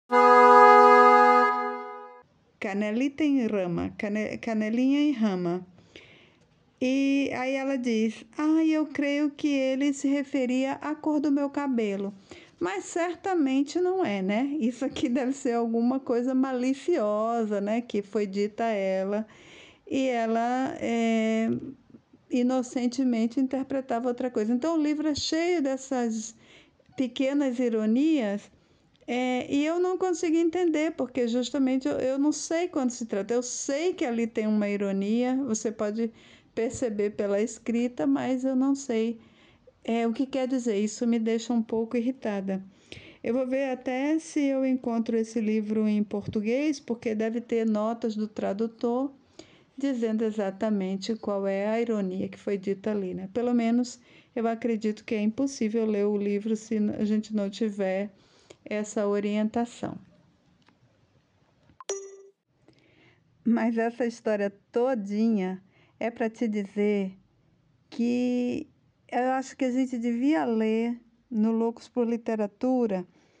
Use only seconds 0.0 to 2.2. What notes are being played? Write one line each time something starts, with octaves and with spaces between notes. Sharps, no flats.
B3 G#4